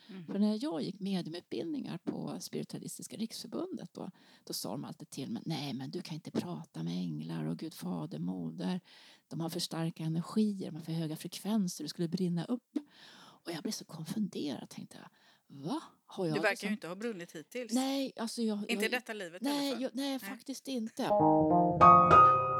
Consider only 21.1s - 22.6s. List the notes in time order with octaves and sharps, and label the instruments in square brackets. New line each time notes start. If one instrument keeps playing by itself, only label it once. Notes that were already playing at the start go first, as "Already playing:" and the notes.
Already playing: [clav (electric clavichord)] G#3
D#3
F3
[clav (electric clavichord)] F3 [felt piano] C#6 D#6
[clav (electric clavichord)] C3 [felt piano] D#6 F6